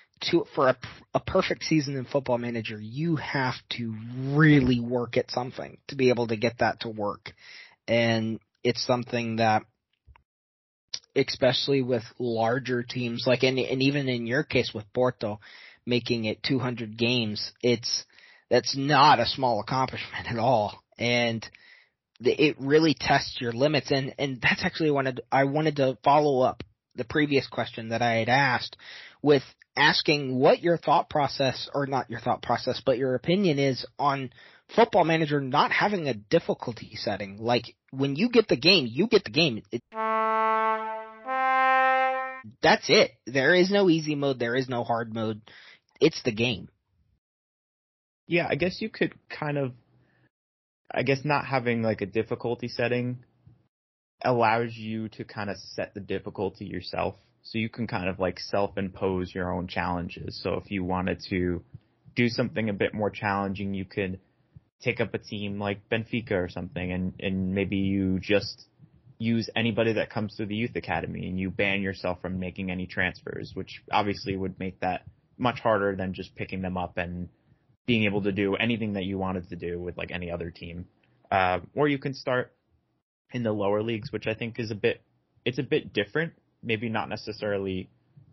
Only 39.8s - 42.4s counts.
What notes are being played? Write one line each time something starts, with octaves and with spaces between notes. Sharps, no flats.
A3
C4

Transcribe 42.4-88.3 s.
That's it. There is no easy mode. There is no hard mode. It's the game. Yeah, I guess you could kind of, I guess not having like a difficulty setting allows you to kind of set the difficulty yourself. So you can kind of like self-impose your own challenges. So if you wanted to do something a bit more challenging, you could take up a team like Benfica or something and, and maybe you just use anybody that comes through the youth academy and you ban yourself from making any transfers, which obviously would make that much harder than just picking them up and being able to do anything that you wanted to do with like any other team. Uh, or you can start in the lower leagues, which I think is a bit, it's a bit different, maybe not necessarily